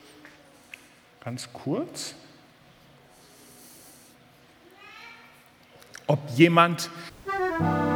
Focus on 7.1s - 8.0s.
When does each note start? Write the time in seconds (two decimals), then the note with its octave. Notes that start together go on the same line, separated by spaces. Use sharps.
7.28 G4
7.38 F#4
7.49 E4
7.59 G2 E3 A#3 B3 D4